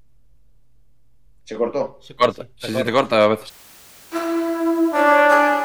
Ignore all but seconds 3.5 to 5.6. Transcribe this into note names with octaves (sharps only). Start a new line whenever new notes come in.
E4
D4 C#5
G#5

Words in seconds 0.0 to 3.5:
Se cortó. Se Corta. sí, Sí, sí, te corta a veces.